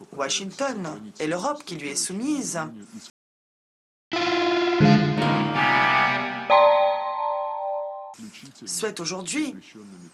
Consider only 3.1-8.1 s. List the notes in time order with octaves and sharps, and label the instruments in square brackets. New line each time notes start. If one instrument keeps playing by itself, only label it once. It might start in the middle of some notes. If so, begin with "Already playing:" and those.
[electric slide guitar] E4 F4
[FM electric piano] D3 G#3 [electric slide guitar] F3 F5
[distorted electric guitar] C#2 A#2 [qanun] A#3 D#4
[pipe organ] C3 B3 [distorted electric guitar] G3 [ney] G#5
[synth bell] D5 G5 A5 A#5 C6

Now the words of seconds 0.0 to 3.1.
Washington et l'Europe qui lui est soumise